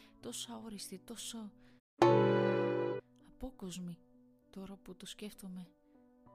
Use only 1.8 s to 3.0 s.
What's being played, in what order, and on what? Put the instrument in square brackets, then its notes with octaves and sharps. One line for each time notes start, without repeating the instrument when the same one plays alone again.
[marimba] B2 C#5 [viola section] D3 G3 B4 [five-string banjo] C#4 A4 [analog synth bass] F4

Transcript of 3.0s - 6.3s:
απόκοσμη τώρα που το σκέφτομαι.